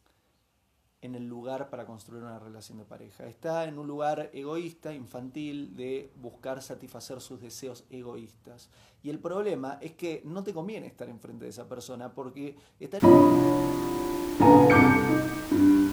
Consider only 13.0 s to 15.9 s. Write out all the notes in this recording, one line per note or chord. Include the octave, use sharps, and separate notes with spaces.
C2 F3 D4 C#5 D#5 B5
A#1 C#3 B3 A4 G#5 A#5
C2 A4 D6 G6 C#7
D#4
G2